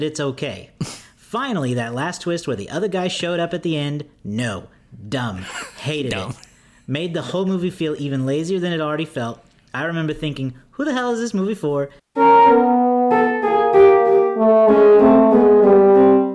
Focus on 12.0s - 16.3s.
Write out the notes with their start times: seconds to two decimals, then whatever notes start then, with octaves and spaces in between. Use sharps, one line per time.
12.17 C#4 A#4
12.48 B3
13.11 A4
13.43 A#3 G#4
13.74 G4
14.06 G4
14.37 A3
14.68 G#3 C#4
14.99 A3 C4
15.31 G#3 B3
15.62 G3 B3
15.94 C4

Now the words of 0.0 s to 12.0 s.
it's okay. Finally, that last twist where the other guy showed up at the end, no, dumb, hated Dumb. it. Made the whole movie feel even lazier than it already felt. I remember thinking, who the hell is this movie for?